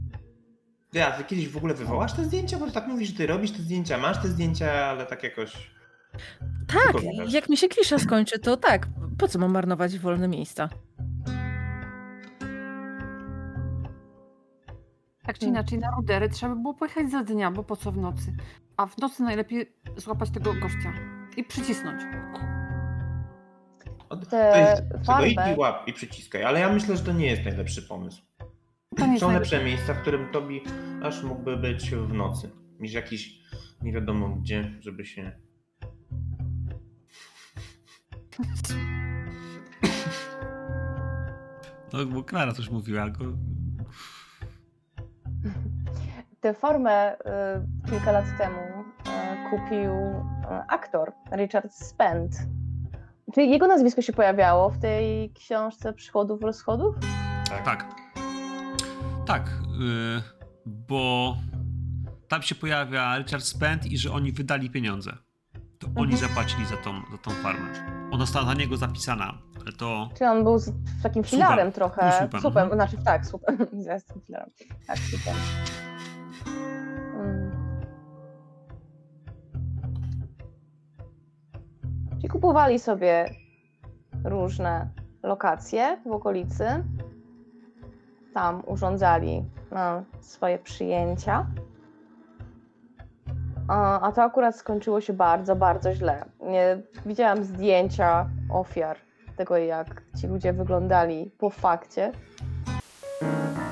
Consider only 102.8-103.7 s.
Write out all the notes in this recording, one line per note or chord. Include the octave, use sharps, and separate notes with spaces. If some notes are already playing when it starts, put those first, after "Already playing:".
C#5
D#3 E3 A3 B3 C#4 D4
A#1 D#4 B5 A6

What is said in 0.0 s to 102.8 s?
Ja, ty kiedyś w ogóle wywołasz te zdjęcia? Bo tak mówisz, że ty robisz te zdjęcia, masz te zdjęcia, ale tak jakoś... Tak, jak mi się klisza skończy, to tak, po co mam marnować wolne miejsca? Tak czy Hmm. inaczej, na rudery trzeba by było pojechać za dnia, bo po co w nocy? A w nocy najlepiej złapać tego gościa i przycisnąć. Od- to jest, farbę- idź i łap i przyciskaj, ale ja myślę, że to nie jest najlepszy pomysł. To nie jest Są najlepsze. lepsze miejsca, w którym Tobi aż mógłby być w nocy, niż jakiś nie wiadomo gdzie, żeby się... No, bo Klara coś mówiła, go... Tę formę y, kilka lat temu y, kupił y, aktor Richard Spent. Czy jego nazwisko się pojawiało w tej książce Przychodów, Rozchodów? Tak. Tak, yy, bo tam się pojawia Richard Spent i że oni wydali pieniądze. To oni Mhm. zapłacili za tą, za tą farmę. Ona została na niego zapisana, ale to... Czy on był z, takim filarem trochę? słupem, Słupem, mhm. znaczy tak, słupem. Tym filarem. Tak, słupem. Czyli kupowali sobie różne lokacje w okolicy. Tam urządzali no, swoje przyjęcia. A, a to akurat skończyło się bardzo, bardzo źle. Nie, widziałam zdjęcia ofiar tego, jak ci ludzie wyglądali po fakcie.